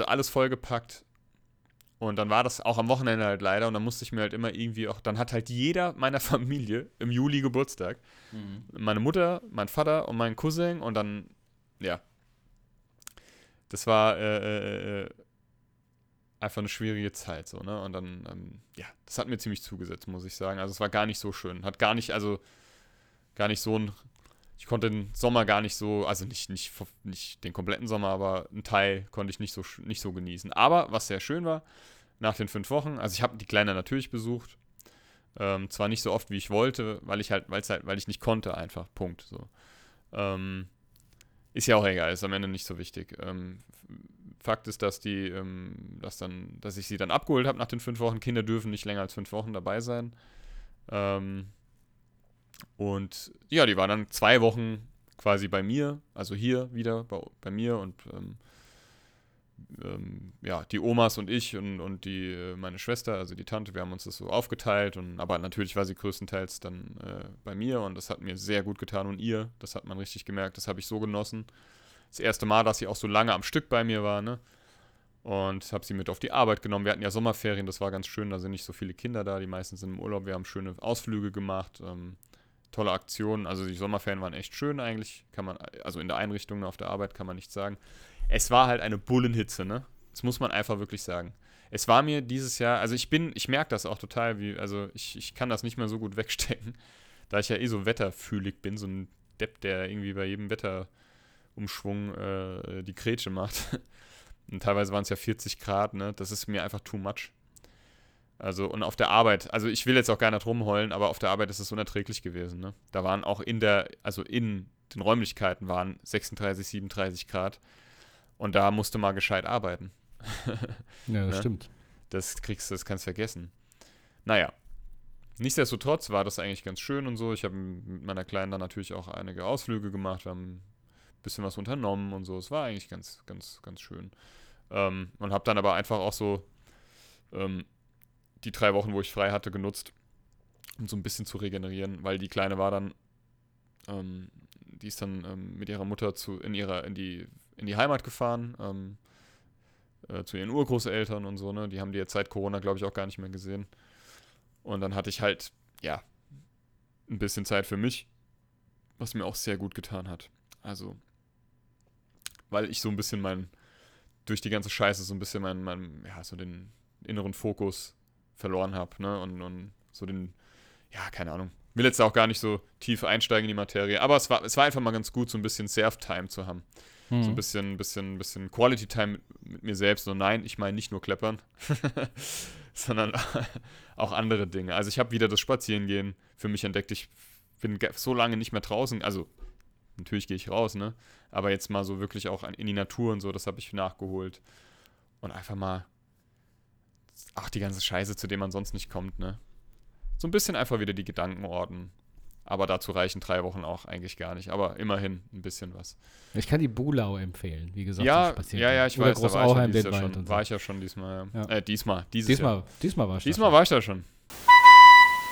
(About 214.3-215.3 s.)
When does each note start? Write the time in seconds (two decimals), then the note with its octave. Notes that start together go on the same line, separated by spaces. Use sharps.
214.48 B5
214.63 B5